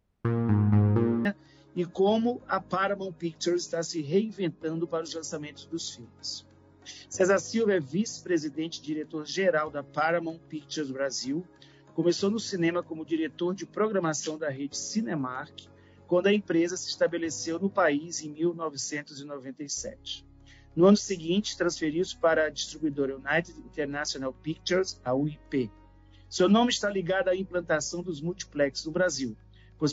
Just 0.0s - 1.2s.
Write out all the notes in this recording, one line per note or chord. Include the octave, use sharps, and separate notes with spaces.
A#2
G#2
G#2
A#2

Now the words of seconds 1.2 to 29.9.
e como a Paramount Pictures está se reinventando para os lançamentos dos filmes. César Silva é vice-presidente e diretor-geral da Paramount Pictures Brasil. Começou no cinema como diretor de programação da rede Cinemark, quando a empresa se estabeleceu no país em 1997. No ano seguinte, transferiu-se para a distribuidora United International Pictures, a UIP. Seu nome está ligado à implantação dos multiplexes no Brasil, pois